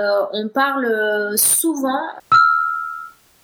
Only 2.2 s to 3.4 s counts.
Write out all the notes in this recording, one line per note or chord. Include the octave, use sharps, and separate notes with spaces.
E6 F6